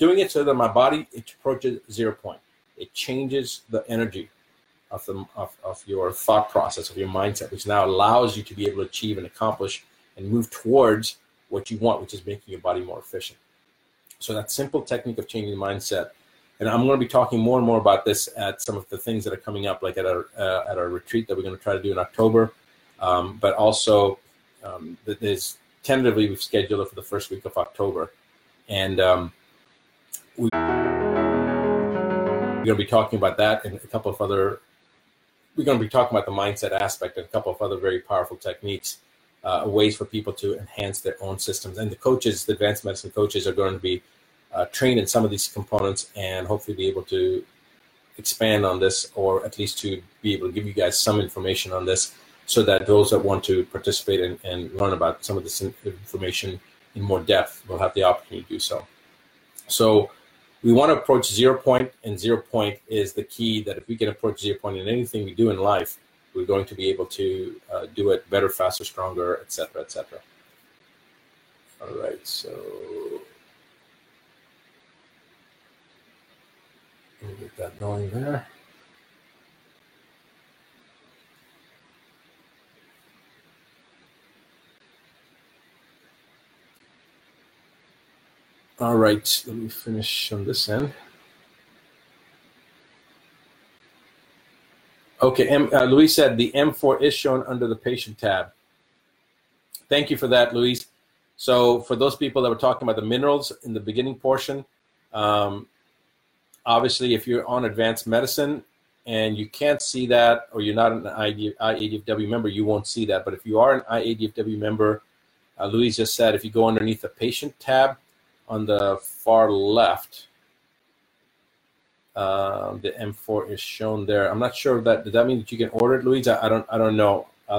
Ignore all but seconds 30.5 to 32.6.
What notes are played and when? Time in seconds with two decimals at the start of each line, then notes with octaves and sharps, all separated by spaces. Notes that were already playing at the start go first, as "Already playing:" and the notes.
30.52 E2 E4
30.68 B2 F#4
30.77 E4
30.84 E2 F#4
31.00 G#3
31.11 C#4
31.16 E2 E4
31.32 B2
31.47 E2 C#4
31.63 G#3
31.79 G#2
31.95 F#3
32.10 F#3
32.26 G#2
32.42 B3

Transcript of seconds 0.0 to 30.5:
doing it so that my body approaches zero point. It changes the energy of the of, of your thought process of your mindset, which now allows you to be able to achieve and accomplish and move towards what you want, which is making your body more efficient. So that simple technique of changing the mindset, and I'm going to be talking more and more about this at some of the things that are coming up, like at our uh, at our retreat that we're going to try to do in October, um, but also um, there's tentatively we've scheduled it for the first week of October, and um, we're